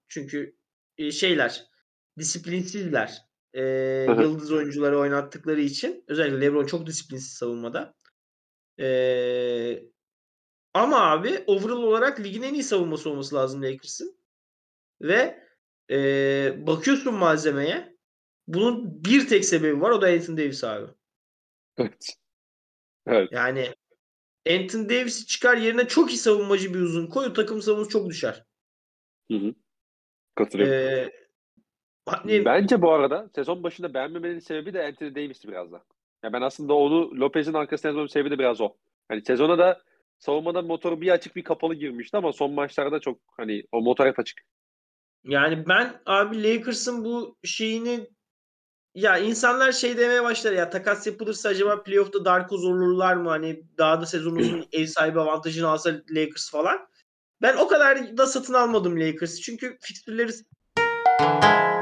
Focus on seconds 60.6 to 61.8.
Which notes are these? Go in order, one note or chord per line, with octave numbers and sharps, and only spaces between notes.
A#4
F#5
D3 E3
F3 G#3 E4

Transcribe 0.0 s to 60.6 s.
Çünkü e, şeyler disiplinsizler. E, yıldız oyuncuları oynattıkları için. Özellikle LeBron çok disiplinsiz savunmada. E, ama abi overall olarak ligin en iyi savunması olması lazım Lakers'ın. Ve e, bakıyorsun malzemeye. Bunun bir tek sebebi var. O da Anthony Davis abi. Evet. Evet. Yani Anthony Davis'i çıkar yerine çok iyi savunmacı bir uzun koy. Takım savunması çok düşer. Hı hı. Katılıyorum. E, hani, Bence bu arada sezon başında beğenmemenin sebebi de Anthony Davis'ti biraz da. Ya ben aslında onu Lopez'in arkasına yazmamın sebebi de biraz o. Hani sezona da savunmada motoru bir açık bir kapalı girmişti ama son maçlarda çok hani o motor hep açık. Yani ben abi Lakers'ın bu şeyini ya insanlar şey demeye başlar ya takas yapılırsa acaba playoff'ta Darkoz olurlar mı? Hani daha da sezon uzun ev sahibi avantajını alsa Lakers falan. Ben o kadar da satın almadım Lakers'ı. Çünkü fikstürleri